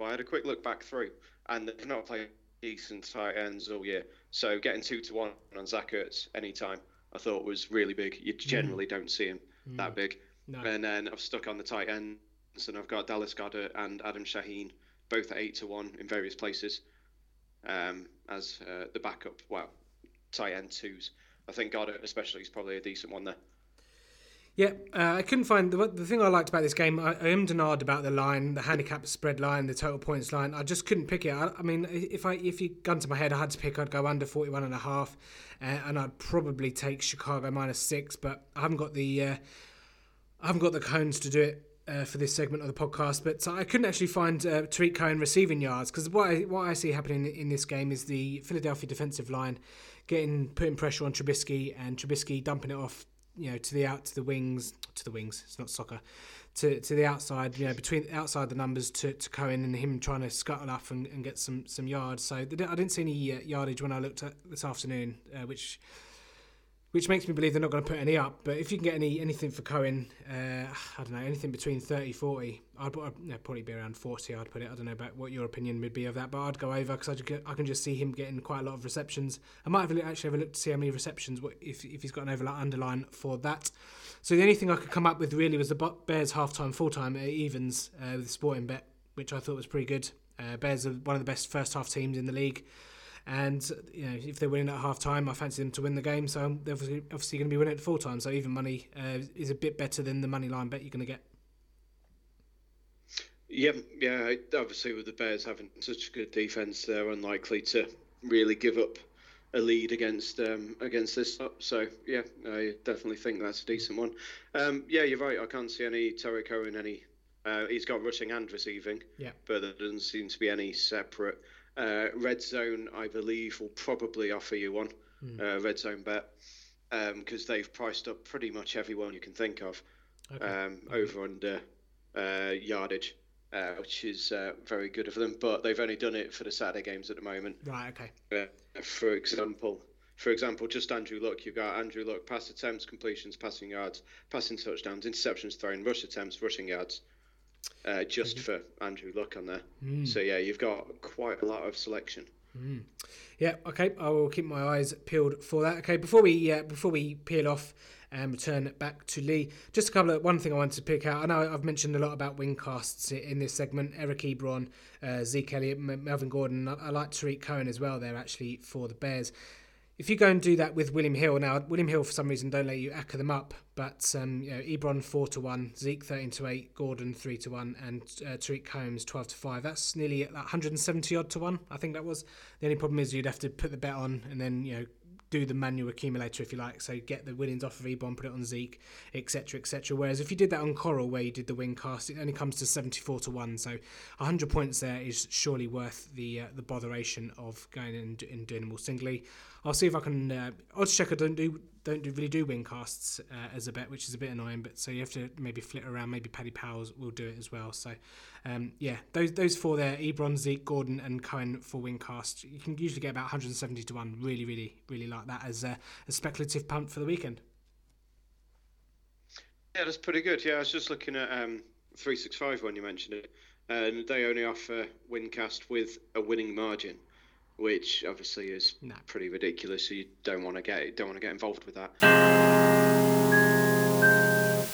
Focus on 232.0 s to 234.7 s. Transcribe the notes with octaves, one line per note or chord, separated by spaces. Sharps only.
C3 F3 G#3 G6 E7
G#6
G6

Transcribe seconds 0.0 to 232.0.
But I had a quick look back through, and they've not played decent tight ends all year. So getting two to one on Zach Ertz anytime, I thought was really big. You generally don't see him that big. No. And then I've stuck on the tight ends, and I've got Dallas Goedert and Adam Shaheen, both at eight to one in various places, um, as uh, the backup. Well, tight end twos. I think Goddard, especially, is probably a decent one there. Yeah, uh, I couldn't find the, the thing I liked about this game. I, I am denied about the line, the handicap spread line, the total points line. I just couldn't pick it. I, I mean, if I if you gun to my head, I had to pick. I'd go under forty one and a half, uh, and I'd probably take Chicago minus six. But I haven't got the uh, I haven't got the cones to do it. Uh, for this segment of the podcast, but I couldn't actually find uh, Tarik Cohen receiving yards because what I, what I see happening in this game is the Philadelphia defensive line getting putting pressure on Trubisky and Trubisky dumping it off you know to the out to the wings to the wings it's not soccer to to the outside you know between outside the numbers to, to Cohen and him trying to scuttle up and, and get some some yards so I didn't see any uh, yardage when I looked at this afternoon uh, which which makes me believe they're not going to put any up but if you can get any anything for Cohen uh, I don't know anything between 30 40 I'd, no, probably be around 40 I'd put it. I don't know about what your opinion would be of that but I'd go over because I, I can just see him getting quite a lot of receptions. I might have actually have a look to see how many receptions if, if he's got an overlap underline for that. So the only thing I could come up with really was the Bears half-time full-time evens uh, with Sportingbet which I thought was pretty good. Uh, Bears are one of the best first half teams in the league and you know if they're winning at half time, I fancy them to win the game. So they're obviously, obviously going to be winning at full time. So even money uh, is a bit better than the money line bet you're going to get. Yeah, yeah. Obviously, with the Bears having such a good defense, they're unlikely to really give up a lead against um, against this up. So yeah, I definitely think that's a decent one. Um, yeah, you're right. I can't see any Tarik Cohen any. Uh, he's got rushing and receiving, Yeah. but there doesn't seem to be any separate. Uh, red zone, I believe, will probably offer you one uh, red zone bet because they've priced up pretty much everyone you can think of um, over under uh, yardage, uh, which is uh, very good of them. But they've only done it for the Saturday games at the moment. Right. Okay. Uh, for example, for example, just Andrew Luck. You've got Andrew Luck pass attempts, completions, passing yards, passing touchdowns, interceptions thrown, rush attempts, rushing yards. Uh, just for Andrew Luck on there. So yeah, you've got quite a lot of selection Yeah, okay. I will keep my eyes peeled for that. Okay, before we uh, before we peel off and return back to Lee, just a couple of one thing I wanted to pick out. I know I've mentioned a lot about wing casts in this segment. Eric Ebron, uh, Zeke Elliott, M- Melvin Gordon. I, I like Tarik Cohen as well. There actually for the Bears. If you go and do that with William Hill now, William Hill for some reason don't let you acca them up, but um, you know Ebron four to one, Zeke thirteen to eight, Gordon three to one, and uh, Tarik Combs twelve to five. That's nearly like 170 odd to one. I think that was. The only problem is you'd have to put the bet on and then you know do the manual accumulator if you like. So get the winnings off of Ebron, put it on Zeke, etc., etc. Whereas if you did that on Coral, where you did the win cast, it only comes to 74 to one. So 100 points there is surely worth the uh, the botheration of going and, and doing them all singly. I'll see if I can. Uh, odds checker don't do don't do, really do win casts uh, as a bet, which is a bit annoying. But so you have to maybe flit around. Maybe Paddy Power's will do it as well. So um, yeah, those those four there: Ebron, Zeke, Gordon, and Cohen for win cast. You can usually get about 170 to one. Really, really, really like that as a, a speculative punt for the weekend. Yeah, that's pretty good. Yeah, I was just looking at um, 365 when you mentioned it, and they only offer Wincast with a winning margin, which obviously is No. pretty ridiculous. So you don't want to get don't want to get involved with that.